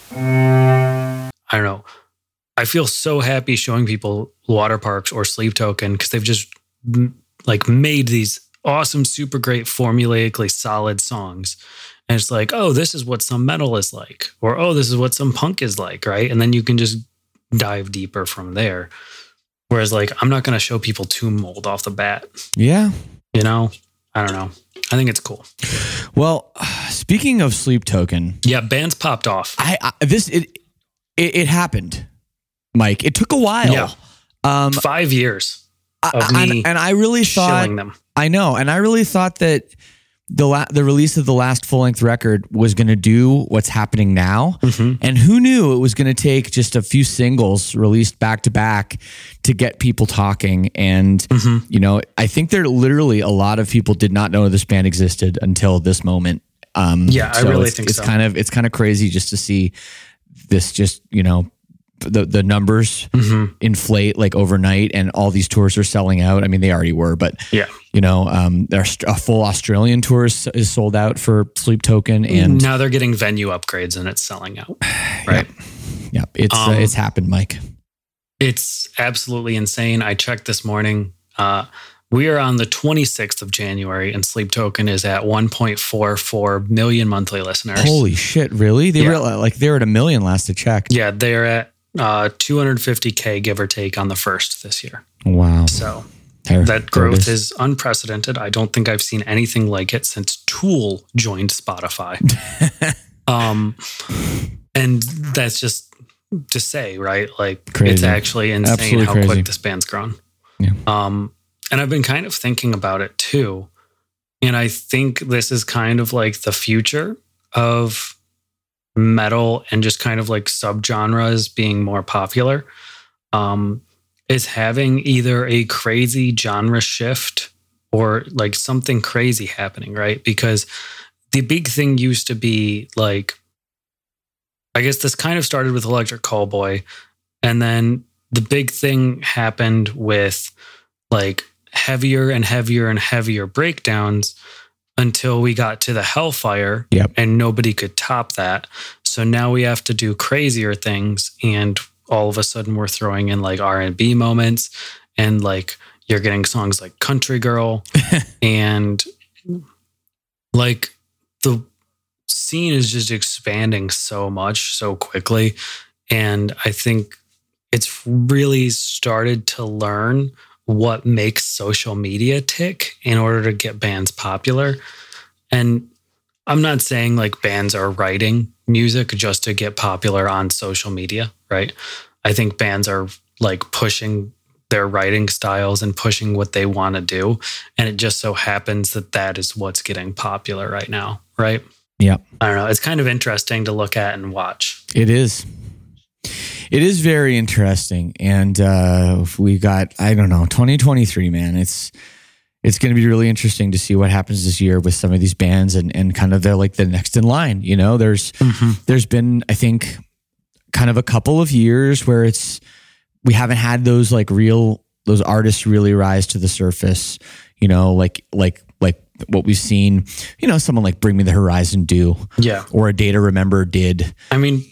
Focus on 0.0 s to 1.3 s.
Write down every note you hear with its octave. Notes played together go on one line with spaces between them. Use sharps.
C3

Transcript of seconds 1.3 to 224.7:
I don't know, I feel so happy showing people Waterparks or sleep token because they've just like made these awesome, super great, formulaically solid songs. And it's like, oh, this is what some metal is like, or oh, this is what some punk is like, right? And then you can just dive deeper from there. Whereas, like, I'm not going to show people Tomb Mold off the bat, Yeah. you know? I don't know. I think it's cool. Well, speaking of Sleep Token, Yeah, bands popped off. I, I this it, it it happened, Mike. It took a while. Yeah. Um, Five years of me and I really thought them. I know, and I really thought that the la- the release of the last full length record was going to do what's happening now, Mm-hmm. and who knew it was going to take just a few singles released back to back to get people talking. And Mm-hmm. you know, I think there literally a lot of people did not know this band existed until this moment. Um, Yeah, I really it's, think it's so. kind of it's kind of crazy just to see this just you know the the numbers inflate like overnight, and all these tours are selling out. I mean, they already were, but Yeah. you know, um, there's a full Australian tour is, is sold out for Sleep Token, and now they're getting venue upgrades and it's selling out. Right. yeah, it's uh, Um, it's happened, Mike. It's absolutely insane. I checked this morning. Uh, we are on the 26th of January, and Sleep Token is at 1.44 million monthly listeners. Holy shit! Really? They Yeah. were like they were at a million last I checked. Yeah, they're at uh, 250k give or take on the first this year. Wow. So There- that growth is. is unprecedented. I don't think I've seen anything like it since Tool joined Spotify. um, and that's just to say, right? Like it's actually insane Absolutely how crazy. quick this band's grown. Yeah. Um, and I've been kind of thinking about it too. And I think this is kind of like the future of metal and just kind of like subgenres being more popular. Um, is having either a crazy genre shift or like something crazy happening, right? Because the big thing used to be like, I guess this kind of started with Electric Callboy, and then the big thing happened with like heavier and heavier and heavier breakdowns until we got to the Hellfire, Yep. and nobody could top that. So now we have to do crazier things, and all of a sudden we're throwing in like R and B moments, and like you're getting songs like Country Girl, and like the scene is just expanding so much so quickly, and I think it's really started to learn what makes social media tick in order to get bands popular. And I'm not saying like bands are writing music just to get popular on social media, right? I think bands are like pushing their writing styles and pushing what they want to do. And it just so happens that that is what's getting popular right now, right? Yeah. I don't know. It's kind of interesting to look at and watch. It is. It is very interesting, and uh, we got I don't know 2023, man. It's it's going to be really interesting to see what happens this year with some of these bands and and kind of they're like the next in line. You know, there's there's been I think kind of a couple of years where it's we haven't had those like real those artists really rise to the surface. You know, like like like what we've seen. You know, someone like Bring Me the Horizon do, Yeah. or a Day to Remember did. I mean,